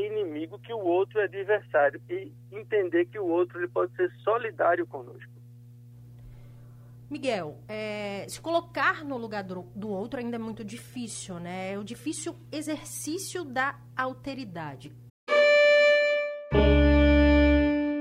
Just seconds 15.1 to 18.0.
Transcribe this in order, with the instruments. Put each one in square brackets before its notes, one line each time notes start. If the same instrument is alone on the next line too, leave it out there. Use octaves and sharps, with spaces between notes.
[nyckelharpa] D5
[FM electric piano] C#2 G#3 [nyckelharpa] D4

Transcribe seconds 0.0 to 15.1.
inimigo, que o outro é adversário e entender que o outro ele pode ser solidário conosco. Miguel, é, se colocar no lugar do, do, outro ainda é muito difícil, né? É o difícil exercício da alteridade.